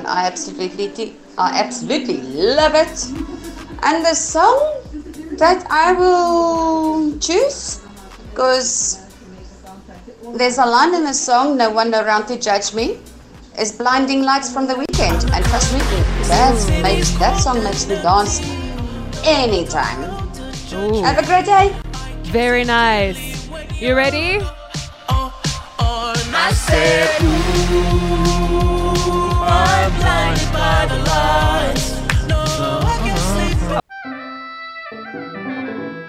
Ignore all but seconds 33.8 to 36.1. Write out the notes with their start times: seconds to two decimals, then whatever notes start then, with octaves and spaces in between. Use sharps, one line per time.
33.90 G5
34.04 C4 E5
34.12 D5
34.19 E5
34.86 D5
34.91 A3 E5
35.06 G5
35.14 E3
35.20 E5
35.35 G3 D5
35.45 C4
35.50 D4
35.57 C4
35.64 A3 E4
35.78 E3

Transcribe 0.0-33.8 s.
I absolutely, I absolutely love it. And the song that I will choose, because there's a line in the song, "No one around to judge me," It's "Blinding Lights" from the Weeknd. And trust me, that makes that song makes me dance anytime. Ooh, Have a great day. very nice. You ready? I said, I